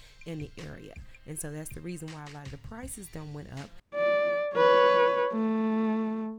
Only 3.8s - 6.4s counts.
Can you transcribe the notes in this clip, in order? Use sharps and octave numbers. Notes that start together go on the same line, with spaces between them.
D5
B4 C#5
A3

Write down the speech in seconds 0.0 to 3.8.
in the area. And so that's the reason why a lot of the prices don't went up.